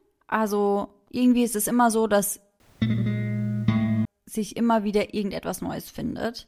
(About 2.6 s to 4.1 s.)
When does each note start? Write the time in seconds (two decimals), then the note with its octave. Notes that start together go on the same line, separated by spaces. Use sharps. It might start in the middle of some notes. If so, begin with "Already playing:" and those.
2.81 A#2 A3
2.90 G#3
2.98 G3
3.06 G#3
3.68 A2 G#3